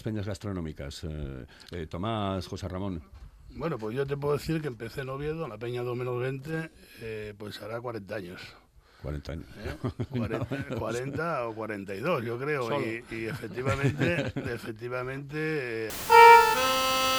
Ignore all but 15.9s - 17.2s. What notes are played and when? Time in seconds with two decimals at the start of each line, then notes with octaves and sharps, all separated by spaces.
16.11 A4 A#4
16.56 C4